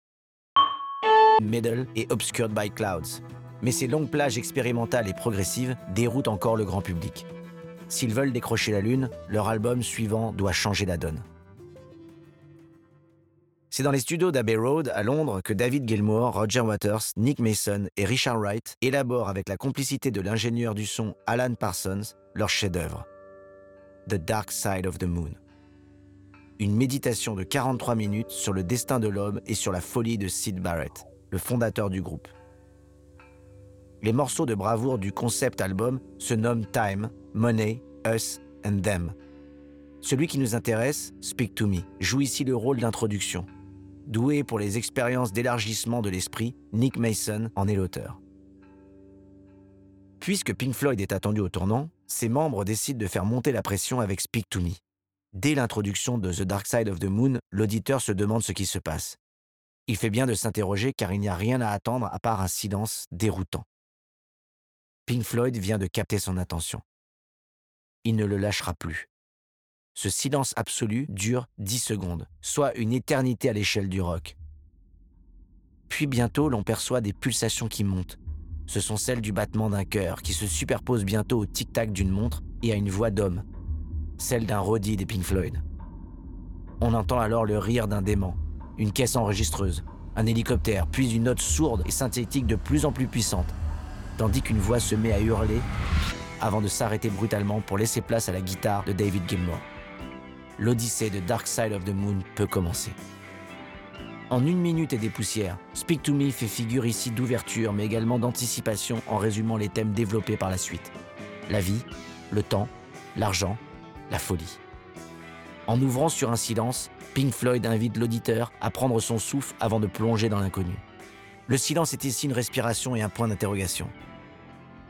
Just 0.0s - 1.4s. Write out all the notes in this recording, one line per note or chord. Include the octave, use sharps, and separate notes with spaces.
C#6
A4